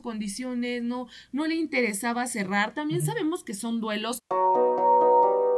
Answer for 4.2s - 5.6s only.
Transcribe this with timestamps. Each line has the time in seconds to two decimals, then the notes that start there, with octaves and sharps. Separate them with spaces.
4.31 F#3 F#4
4.54 B3 D#4
4.78 F#3
5.01 B3 D#4
5.23 G3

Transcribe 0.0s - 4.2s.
condiciones no no le interesaba cerrar. También sabemos que son duelos